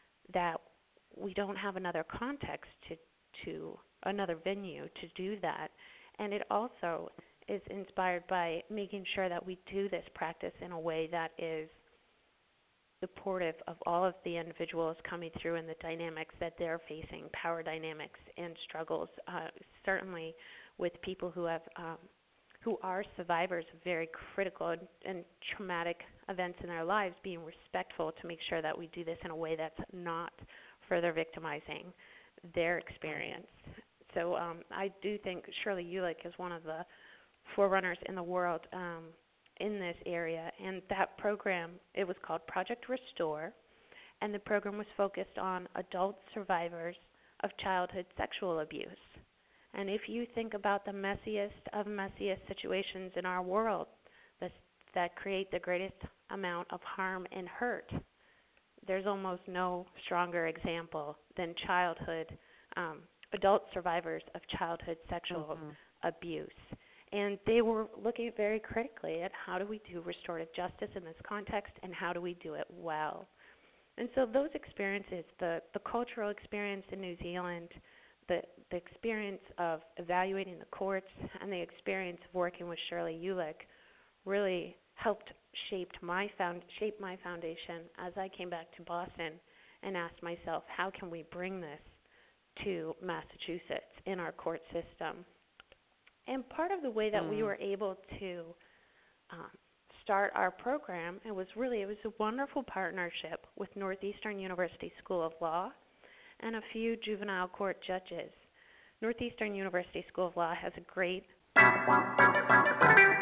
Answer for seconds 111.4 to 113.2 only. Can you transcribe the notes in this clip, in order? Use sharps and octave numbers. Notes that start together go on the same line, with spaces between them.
B2 G3 C#4 E5
B2 G3 C#4
B2 G3 C#4 C#5
D5
B2 G3 C#4 E5
D5
F#2 D3 G3 B4
A4
G4